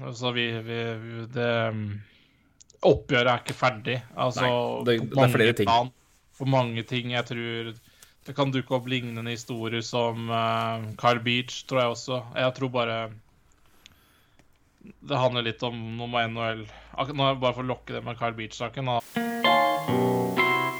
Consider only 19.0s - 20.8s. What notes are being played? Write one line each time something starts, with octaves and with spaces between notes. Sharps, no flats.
A#3
D#3 C#5 F5 G#5 A5 C6
F#2 B2 G4
C3 E4 F#4 C6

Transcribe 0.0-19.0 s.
Så vi, vi, vi det um, Oppgjøret er ikke ferdig. Altså, Nei, det- det er flere ting. plan, For mange ting. Jeg tror det kan dukke opp lignende historier som uh, Carl Beach, tror jeg også. Jeg tror bare det handler litt om Nå må NHL Bare for å lokke det med Carl Beach-saken